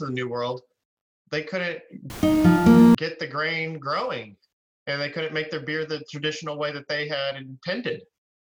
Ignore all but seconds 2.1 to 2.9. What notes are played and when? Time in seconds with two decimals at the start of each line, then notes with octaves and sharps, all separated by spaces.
2.23 D#4
2.44 F3
2.66 A#3